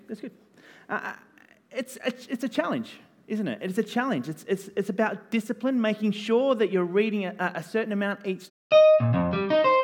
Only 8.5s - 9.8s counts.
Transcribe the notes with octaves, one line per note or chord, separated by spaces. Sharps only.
D#5
A#2
F2
G3
D#4
C5